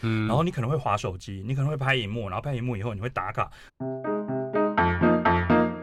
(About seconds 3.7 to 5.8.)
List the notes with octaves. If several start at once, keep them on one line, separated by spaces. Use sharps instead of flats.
C3
G#3 D#4
C3
G#3 D#4
F2
F3 A#3 D#4
F2
F3 A#3 D#4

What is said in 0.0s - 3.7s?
然后你可能会划手机，你可能会拍荧幕，然后拍荧幕以后，你会打卡，